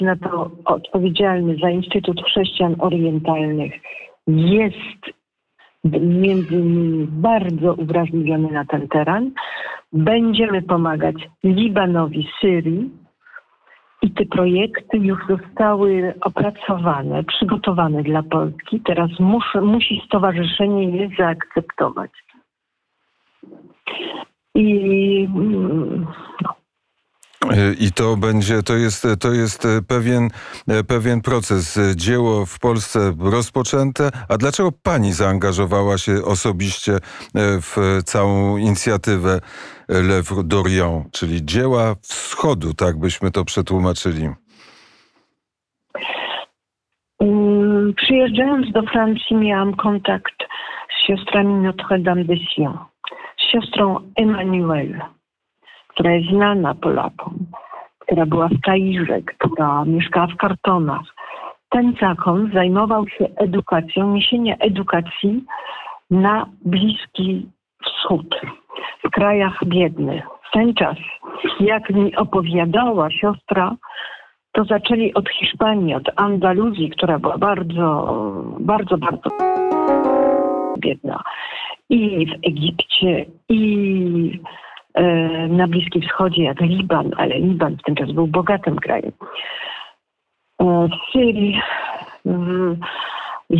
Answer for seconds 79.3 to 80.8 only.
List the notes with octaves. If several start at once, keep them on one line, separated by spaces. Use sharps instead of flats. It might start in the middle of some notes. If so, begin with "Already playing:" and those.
Already playing: G#4
F#4
F#4
D#4
C#4
C4